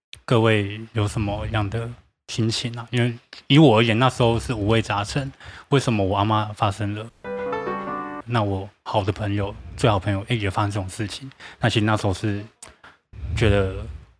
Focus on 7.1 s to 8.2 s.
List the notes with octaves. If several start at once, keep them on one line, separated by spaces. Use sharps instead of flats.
G3 B4
B4
C#3
A4
G3 F#4
D3 D4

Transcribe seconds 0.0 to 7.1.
各位有什么样的心情啊？因为以我而言，那时候是五味杂陈。为什么我阿妈发生了？